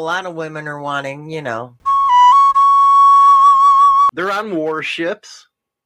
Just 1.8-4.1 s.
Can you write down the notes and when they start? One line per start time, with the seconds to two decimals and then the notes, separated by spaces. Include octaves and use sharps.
1.86 C#6
2.09 B5
2.32 C#6
2.55 C#6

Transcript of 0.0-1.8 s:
lot of women are wanting, you know.